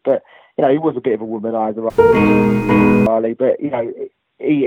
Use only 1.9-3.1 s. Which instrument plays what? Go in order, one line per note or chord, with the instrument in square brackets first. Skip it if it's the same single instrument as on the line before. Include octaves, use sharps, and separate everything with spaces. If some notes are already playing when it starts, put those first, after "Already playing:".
[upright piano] A#4
[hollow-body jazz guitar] B2 G#3 D#4
[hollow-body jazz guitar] B2 G#3 D#4 [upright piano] B4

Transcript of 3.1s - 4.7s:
Ali. But you know, he